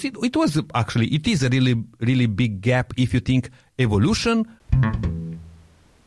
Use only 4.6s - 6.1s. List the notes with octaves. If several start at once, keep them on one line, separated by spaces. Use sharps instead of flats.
C3
A2
A2
E2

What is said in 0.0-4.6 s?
it, it was actually it is a really really big gap if you think evolution